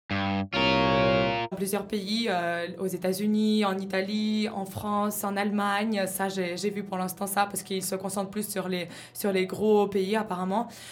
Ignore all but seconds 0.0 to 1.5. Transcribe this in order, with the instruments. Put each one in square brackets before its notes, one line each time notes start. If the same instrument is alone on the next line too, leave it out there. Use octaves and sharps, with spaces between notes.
[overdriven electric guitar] G2
[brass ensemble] C2 C#5 [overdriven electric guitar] F4 A#4